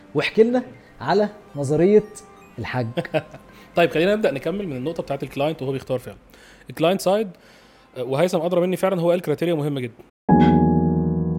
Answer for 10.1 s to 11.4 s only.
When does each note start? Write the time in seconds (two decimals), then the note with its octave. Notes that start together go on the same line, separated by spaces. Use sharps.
10.29 E2 D#3 F#3 A#3 G#5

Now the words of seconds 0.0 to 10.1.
واحكي لنا على نظرية الحاج. طيب خلينا نبدأ نكمل من النقطة بتاعت ال client وهو بيختار فعلا ال client side وهيثم أدرى مني فعلا هو قال criteria مهمة جدا.